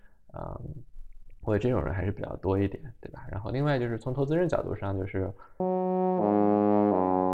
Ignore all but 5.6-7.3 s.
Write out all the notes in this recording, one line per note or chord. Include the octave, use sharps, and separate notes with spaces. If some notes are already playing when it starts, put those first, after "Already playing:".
Already playing: F#3
G#2
F#2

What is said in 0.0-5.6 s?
嗯，我这种人还是比较多一点，对吧？然后另外就是从投资人角度上，就是